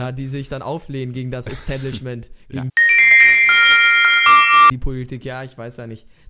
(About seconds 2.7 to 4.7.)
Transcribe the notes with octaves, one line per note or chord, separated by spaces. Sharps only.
A#6
D7
C7
C7
A#6 D7
C7
F6
F6
F6
D6